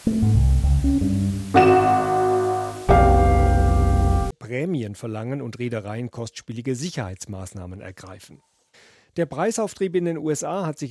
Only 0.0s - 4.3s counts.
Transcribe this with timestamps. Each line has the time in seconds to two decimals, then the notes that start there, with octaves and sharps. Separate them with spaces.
0.07 A3
0.22 G#2
0.34 C2
0.63 C#2
0.84 C#4
1.01 G2
1.54 G#1 F#4 E7
2.89 F1 B1 G4 F5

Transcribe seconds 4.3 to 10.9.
Prämien verlangen und Reedereien kostspielige Sicherheitsmaßnahmen ergreifen. Der Preisauftrieb in den USA hat sich